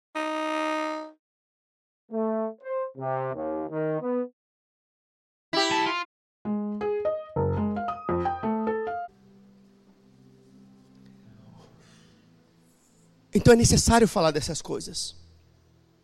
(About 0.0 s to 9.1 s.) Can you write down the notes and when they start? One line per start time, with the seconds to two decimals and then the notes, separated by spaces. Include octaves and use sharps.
0.15 D#4
2.11 A3
2.62 C5
2.98 C3
3.34 D#2
3.70 D#3
4.00 B3
5.53 E4 G4
5.71 C2 A5
5.86 F4
6.45 G#3
6.81 G#4
7.05 D#5
7.36 F#1
7.57 G#3
7.76 F5
7.88 D#6
8.09 F2
8.25 G5
8.43 A3
8.67 A4
8.87 F5